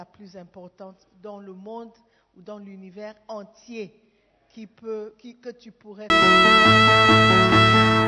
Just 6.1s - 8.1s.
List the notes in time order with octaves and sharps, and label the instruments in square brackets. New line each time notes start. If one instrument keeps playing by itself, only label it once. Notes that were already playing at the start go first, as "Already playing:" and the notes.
Already playing: [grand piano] F#3 A3 E4 [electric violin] E5
[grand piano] F#3
A3
A2
A3
A2
F#3
[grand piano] A2 [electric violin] E5
[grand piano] A3